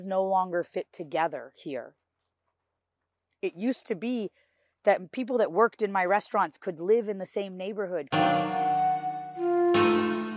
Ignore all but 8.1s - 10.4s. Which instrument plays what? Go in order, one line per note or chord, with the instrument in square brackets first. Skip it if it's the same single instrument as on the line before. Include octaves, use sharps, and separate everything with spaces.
[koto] D#3 F#3 D4 [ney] F5
[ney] F#5
F4
[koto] A3 D#4 A4